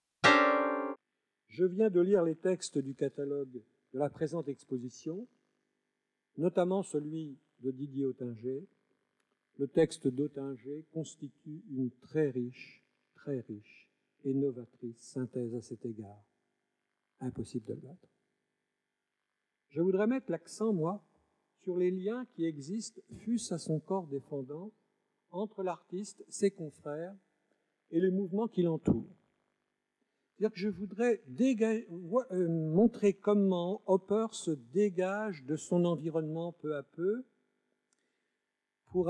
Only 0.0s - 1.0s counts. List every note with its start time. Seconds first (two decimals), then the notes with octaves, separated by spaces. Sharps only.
0.24 C#4 D4 G4 A4 A#4 C5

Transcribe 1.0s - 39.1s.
Je viens de lire les textes du catalogue de la présente exposition, notamment celui de Didier Ottinger, le texte d'Ottinger constitue une très riche, très riche et novatrice synthèse à cet égard. Impossible de le battre. Je voudrais mettre l'accent, moi, sur les liens qui existent, fût-ce à son corps défendant, entre l'artiste, ses confrères et les mouvements qui l'entourent. C'est-à-dire que je voudrais euh, montrer comment Hopper se dégage de son environnement peu à peu pour